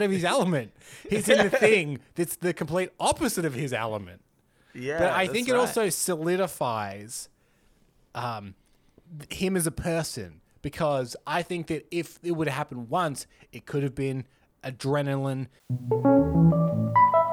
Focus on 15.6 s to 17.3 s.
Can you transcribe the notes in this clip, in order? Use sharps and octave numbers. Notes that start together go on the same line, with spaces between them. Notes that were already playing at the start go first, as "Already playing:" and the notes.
B2
A4
C#4
D#2
E3
D5
A2
B5
E5